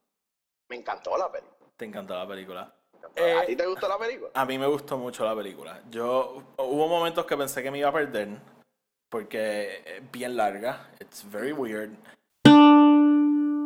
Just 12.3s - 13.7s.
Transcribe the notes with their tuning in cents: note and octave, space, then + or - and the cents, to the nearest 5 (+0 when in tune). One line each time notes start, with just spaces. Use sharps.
D4 +5